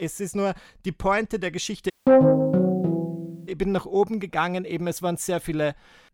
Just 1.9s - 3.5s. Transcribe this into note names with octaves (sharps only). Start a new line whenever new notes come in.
C4
D#3
F#3
E3